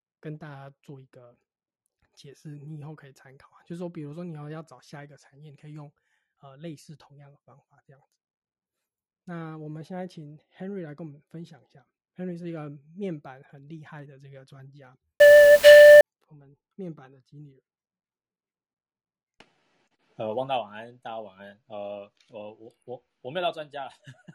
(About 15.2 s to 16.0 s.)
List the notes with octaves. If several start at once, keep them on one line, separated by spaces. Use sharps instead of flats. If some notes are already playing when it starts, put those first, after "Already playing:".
Already playing: D5
D5